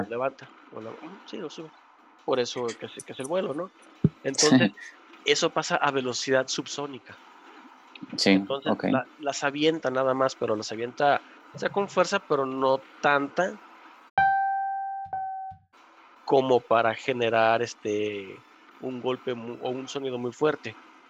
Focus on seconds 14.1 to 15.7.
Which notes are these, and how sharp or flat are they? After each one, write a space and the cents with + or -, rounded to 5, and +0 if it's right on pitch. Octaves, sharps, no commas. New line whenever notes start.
G5 -5
G5 -40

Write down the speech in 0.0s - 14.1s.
Lo levanta. o lo- ujú, sí, lo sube. Por eso que es, que es el vuelo, ¿no? Entonces, eso pasa a velocidad subsónica. Sí, Entonces, la- las avienta nada más, pero las avienta, o sea, con fuerza, pero no tanta